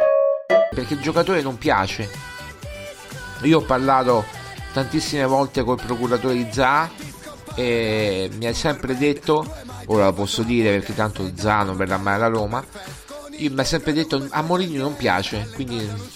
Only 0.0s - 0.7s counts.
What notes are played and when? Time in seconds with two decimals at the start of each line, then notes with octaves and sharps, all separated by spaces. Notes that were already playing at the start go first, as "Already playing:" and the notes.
Already playing: C#5 D#5
0.50 D5 E5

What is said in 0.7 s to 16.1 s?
Perché il giocatore non piace. Io ho parlato tantissime volte col procuratore di Za e mi ha sempre detto, ora lo posso dire perché tanto Za non verrà mai alla Roma, mi ha sempre detto a Mourinho non piace, quindi